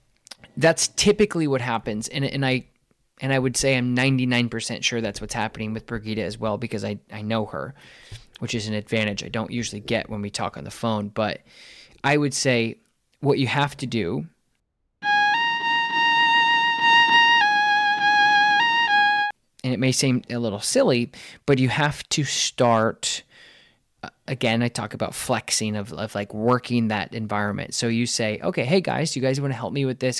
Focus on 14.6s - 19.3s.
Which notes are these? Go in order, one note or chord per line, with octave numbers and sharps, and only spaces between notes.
G#5
A#5
A#5
A#5
A#5
A#5
G#5
G#5
A#5
G#5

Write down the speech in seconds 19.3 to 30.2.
and it may seem a little silly, but you have to start. Again, I talk about flexing of, of like working that environment. So you say, okay, hey guys, you guys want to help me with this?